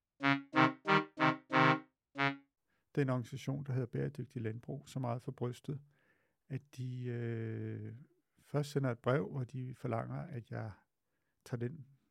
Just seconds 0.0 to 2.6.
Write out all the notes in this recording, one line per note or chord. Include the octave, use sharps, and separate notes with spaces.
C#3
C3 D#3
D#3 G3
C3 D#3
C3 D#3
C#3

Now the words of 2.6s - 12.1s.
den organisation, der hedder Bæredygtig Landbrug, så meget for brystet, at de øh, først sender et brev, hvor de forlanger, at jeg tager den